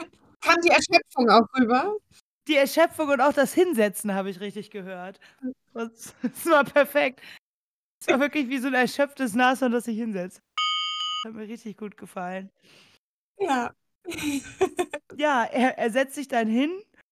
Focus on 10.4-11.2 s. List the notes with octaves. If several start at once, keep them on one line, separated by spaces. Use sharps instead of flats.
D#6 C#7 F#7 G7
F#7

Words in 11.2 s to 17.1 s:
Hat mir richtig gut gefallen. Ja. Ja, er, er setzt sich dann hin